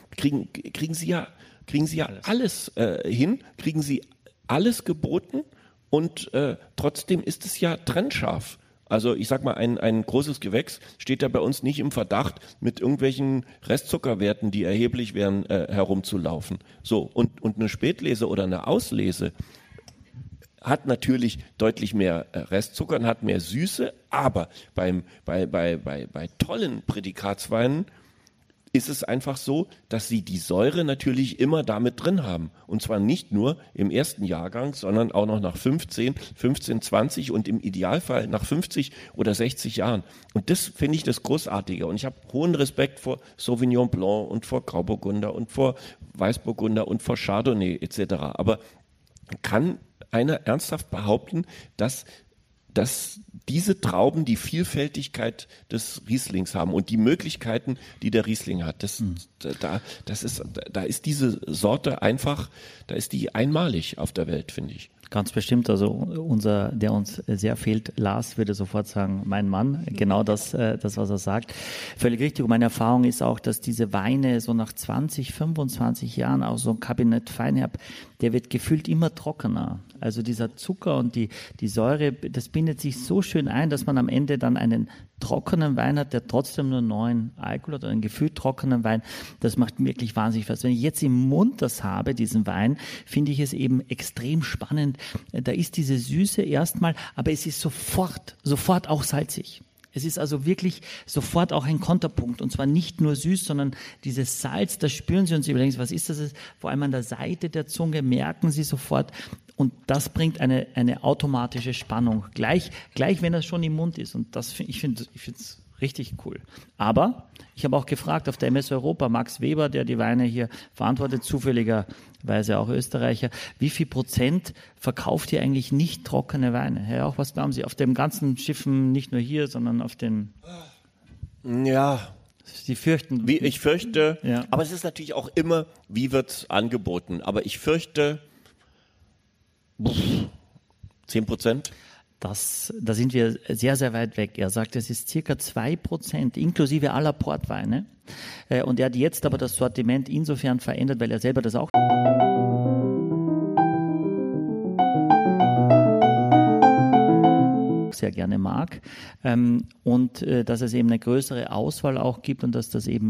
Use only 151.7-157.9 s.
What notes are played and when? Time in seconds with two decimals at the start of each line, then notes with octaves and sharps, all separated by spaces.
151.74 B2 F#5
151.89 B2 F#5
152.05 C4 E5
152.20 G3 F#5
152.36 B2
152.50 B2
152.65 C4
152.81 G3
152.97 E3
153.11 E3
153.27 D#4
153.41 G3
153.57 E3 G5
153.73 E3
153.88 D#4
154.03 G3
154.18 C4
154.33 D#3
154.48 A3
154.64 F#3
154.79 C4 F#5
154.94 D#3
155.10 A3 G5
155.25 F#3
155.40 B2 F#5
155.56 B2
155.70 D#4 E5
155.85 A3
156.02 B2 F#5
156.17 B2
156.31 D#4 F#5
156.47 A3
156.62 C4 G5
156.77 C3
156.92 A3 F#5
157.08 E3
157.24 C4 F#5
157.38 C3
157.53 A3
157.69 E3